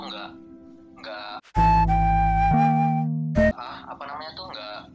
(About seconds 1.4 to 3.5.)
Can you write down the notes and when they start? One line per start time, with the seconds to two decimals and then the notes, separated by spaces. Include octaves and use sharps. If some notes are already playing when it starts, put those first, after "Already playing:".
1.57 G#1 E3 A5
1.88 G5
2.51 D#3 A#3
3.36 D#1 A3 D#5